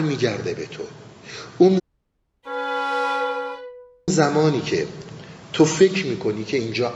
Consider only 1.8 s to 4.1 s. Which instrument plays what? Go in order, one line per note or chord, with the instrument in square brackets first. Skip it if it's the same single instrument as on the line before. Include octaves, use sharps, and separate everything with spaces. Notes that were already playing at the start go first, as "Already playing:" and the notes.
[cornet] C#4 [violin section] B4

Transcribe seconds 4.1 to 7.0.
زمانی که تو فکر می‌کنی که اینجا